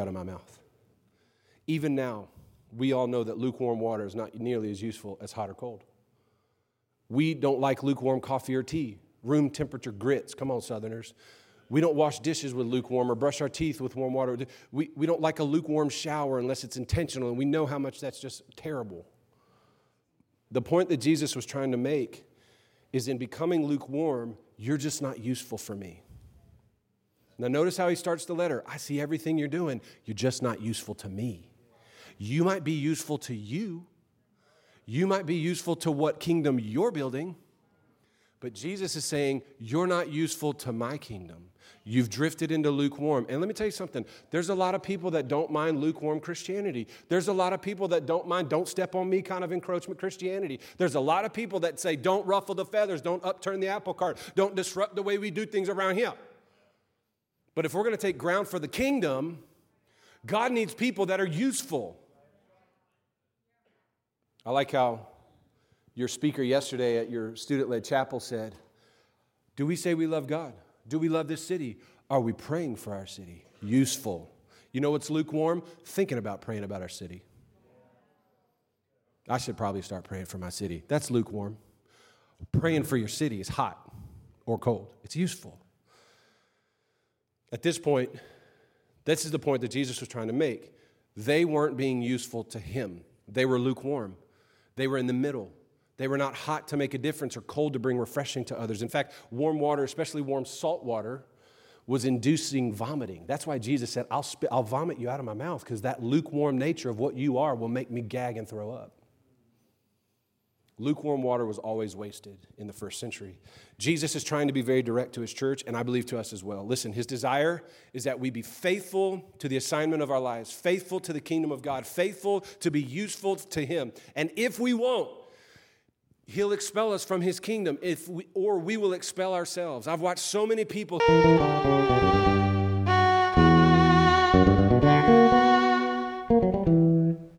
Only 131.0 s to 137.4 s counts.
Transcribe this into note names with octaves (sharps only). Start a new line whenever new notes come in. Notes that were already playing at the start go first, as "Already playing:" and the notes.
Already playing: A#4
E3
E3
D3 G4
C#3
B2
F#2
G2
G2
F#4
E2 F#4
F#2
G2
G2
B2
D3 F#4
A#3
B3
A#3
F#3
G3
E3